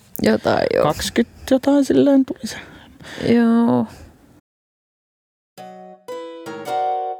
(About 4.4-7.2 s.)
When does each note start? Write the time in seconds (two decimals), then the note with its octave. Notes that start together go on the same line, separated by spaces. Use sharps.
5.58 F#3 D#5
6.08 E4 B4
6.46 A2 D#3 G#3 A#4 C#5
6.65 F#4 A4 A#4 C5 D5 F#5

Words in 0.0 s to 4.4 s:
Jotain joo. 20 jotain silleen tuli se. Joo.